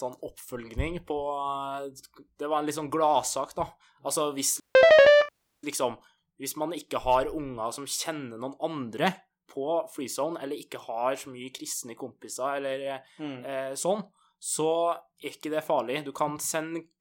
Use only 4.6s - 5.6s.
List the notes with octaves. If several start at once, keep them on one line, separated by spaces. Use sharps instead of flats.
C5
E5
D#5
C#5
D5